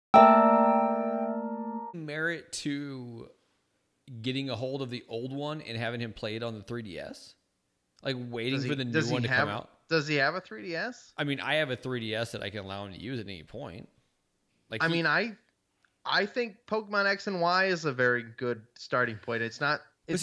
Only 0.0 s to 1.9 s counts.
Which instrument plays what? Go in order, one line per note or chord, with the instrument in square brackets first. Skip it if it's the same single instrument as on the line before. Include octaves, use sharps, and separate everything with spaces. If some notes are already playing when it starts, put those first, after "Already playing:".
[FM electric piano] A3 A#3 [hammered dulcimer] A#4 D5 A5 [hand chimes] E5 E6 [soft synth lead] G5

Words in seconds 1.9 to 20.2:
merit to getting a hold of the old one and having him play it on the 3DS? Like waiting he, for the new one to have come out? does he have a 3DS? I mean, I have a 3DS that I can allow him to use at any point. Like I he- mean, I I think Pokemon X and Y is a very good starting point. It's not it's